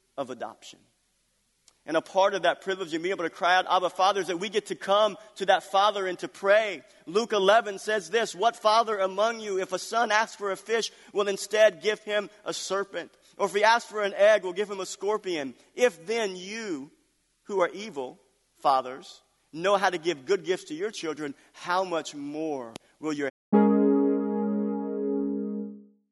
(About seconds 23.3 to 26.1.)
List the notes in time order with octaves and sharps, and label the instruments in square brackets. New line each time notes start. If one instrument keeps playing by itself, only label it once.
[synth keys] G#3 C#4 G#4 A#4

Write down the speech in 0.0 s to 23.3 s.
of adoption. And a part of that privilege of being able to cry out, Abba, Father, is that we get to come to that Father and to pray. Luke 11 says this What father among you, if a son asks for a fish, will instead give him a serpent? Or if he asks for an egg, we'll give him a scorpion? If then you, who are evil, fathers, know how to give good gifts to your children, how much more will your